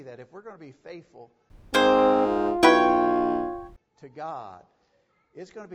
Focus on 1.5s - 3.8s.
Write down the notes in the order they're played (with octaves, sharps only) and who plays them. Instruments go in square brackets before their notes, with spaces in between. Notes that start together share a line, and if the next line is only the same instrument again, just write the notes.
[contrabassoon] G#2 [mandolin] A#3 C5 [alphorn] C4
[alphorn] F4
[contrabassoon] B1 [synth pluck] E4 F#4 B4 [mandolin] C#5 G5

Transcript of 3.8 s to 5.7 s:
to God, it's going to